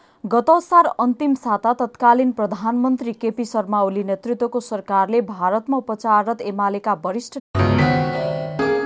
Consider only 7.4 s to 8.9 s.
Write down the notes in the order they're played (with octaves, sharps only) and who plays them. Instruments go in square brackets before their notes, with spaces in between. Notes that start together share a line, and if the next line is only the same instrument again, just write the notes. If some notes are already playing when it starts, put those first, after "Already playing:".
[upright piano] C#2 B2 [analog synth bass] G2 [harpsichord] C#4 E4
[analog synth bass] D#3 [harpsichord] C4 C#4 F#4 [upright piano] B6
[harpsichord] C3 G3
[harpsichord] A#3 D6 [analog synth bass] C#4 [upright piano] G#4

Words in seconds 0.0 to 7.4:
गत सार अन्तिम साता तत्कालीन प्रधानमन्त्री केपी शर्मा ओली नेतृत्वको सरकारले भारतमा उपचाररत एमालेका वरिष्ठ